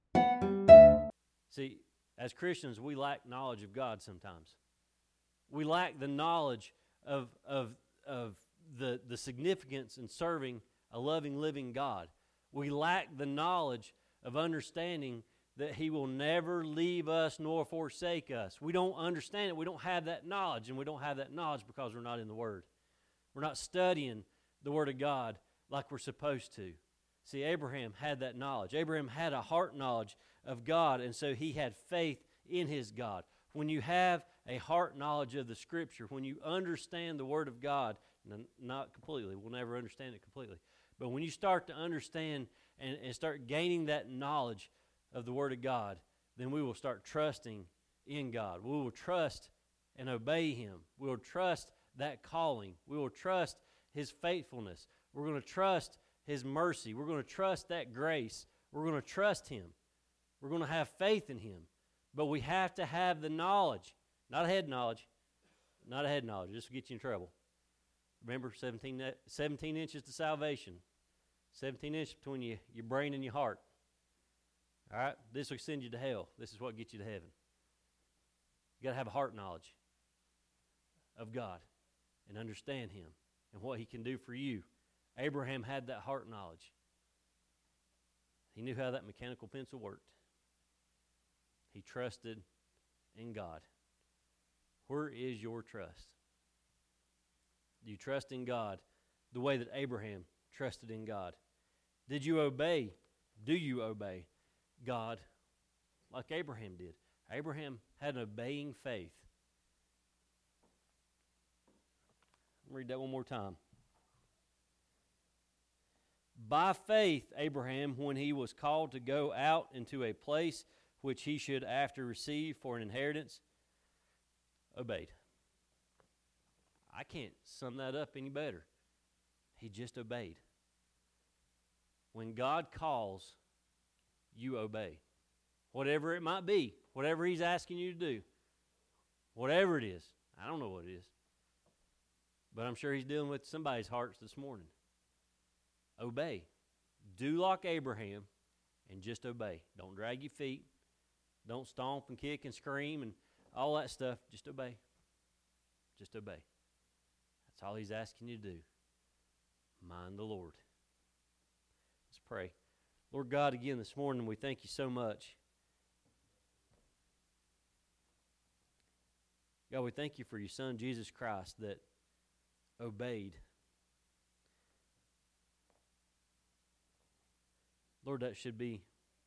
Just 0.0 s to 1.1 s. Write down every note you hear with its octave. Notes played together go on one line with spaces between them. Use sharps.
B3 F#5
G3
D2 E5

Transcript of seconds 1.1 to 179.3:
See, as Christians, we lack knowledge of God sometimes. We lack the knowledge of, of, of the, the significance in serving a loving, living God. We lack the knowledge of understanding that He will never leave us nor forsake us. We don't understand it. We don't have that knowledge, and we don't have that knowledge because we're not in the Word. We're not studying the Word of God like we're supposed to. See, Abraham had that knowledge. Abraham had a heart knowledge of God, and so he had faith in his God. When you have a heart knowledge of the Scripture, when you understand the Word of God, not completely, we'll never understand it completely, but when you start to understand and, and start gaining that knowledge of the Word of God, then we will start trusting in God. We will trust and obey Him. We will trust that calling. We will trust His faithfulness. We're going to trust His mercy. We're going to trust that grace. We're going to trust Him. We're going to have faith in Him. But we have to have the knowledge, not a head knowledge, not a head knowledge. This will get you in trouble. Remember, 17, 17 inches to salvation, 17 inches between you, your brain and your heart. All right? This will send you to hell. This is what gets you to heaven. You got to have a heart knowledge of God and understand Him and what He can do for you. Abraham had that heart knowledge. He knew how that mechanical pencil worked. He trusted in God. Where is your trust? Do you trust in God the way that Abraham trusted in God? Did you obey? Do you obey God like Abraham did? Abraham had an obeying faith. read that one more time. By faith, Abraham, when he was called to go out into a place which he should after receive for an inheritance, obeyed. I can't sum that up any better. He just obeyed. When God calls, you obey. Whatever it might be, whatever He's asking you to do, whatever it is. I don't know what it is. But I'm sure He's dealing with somebody's hearts this morning. Obey. Do like Abraham and just obey. Don't drag your feet. Don't stomp and kick and scream and all that stuff. Just obey. Just obey. That's all He's asking you to do. Mind the Lord. Let's pray. Lord God, again this morning, we thank you so much. God, we thank you for your Son, Jesus Christ, that obeyed. Lord, that should be